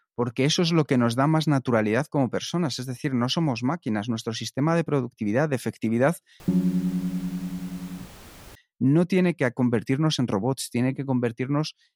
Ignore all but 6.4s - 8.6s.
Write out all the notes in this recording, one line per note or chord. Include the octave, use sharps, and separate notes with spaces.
F3 F#3 C#4